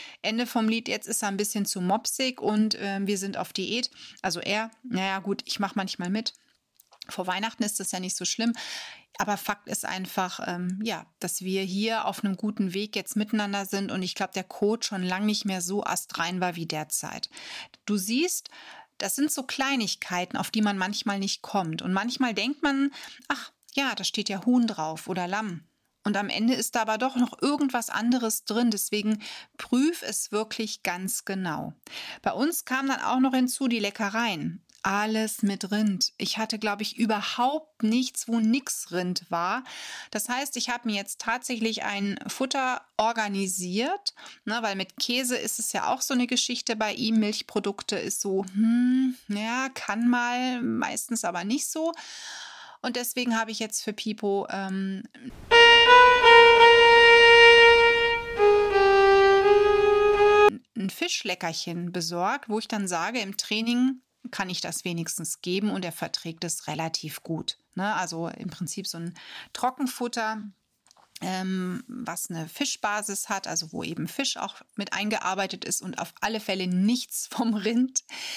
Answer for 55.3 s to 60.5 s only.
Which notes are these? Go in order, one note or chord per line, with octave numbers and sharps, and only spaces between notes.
A#4
B4
A#4
A#4
G#4
G4
G#4
G#4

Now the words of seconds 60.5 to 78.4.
ein Fischleckerchen besorgt, wo ich dann sage, im Training kann ich das wenigstens geben und er verträgt es relativ gut. Ne? Also im Prinzip so ein Trockenfutter, ähm, was eine Fischbasis hat, also wo eben Fisch auch mit eingearbeitet ist und auf alle Fälle nichts vom Rind,